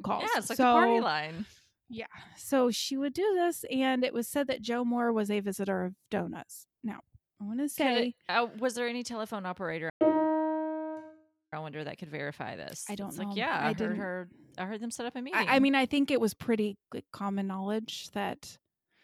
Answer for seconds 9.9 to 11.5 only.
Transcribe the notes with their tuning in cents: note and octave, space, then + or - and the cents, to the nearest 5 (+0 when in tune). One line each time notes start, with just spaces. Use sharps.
D#4 +15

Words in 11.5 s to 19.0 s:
I wonder that could verify this. I don't It's know. Like, yeah, I I, heard didn't- her. I heard them set up a meeting. I, I mean, I think it was pretty like, common knowledge that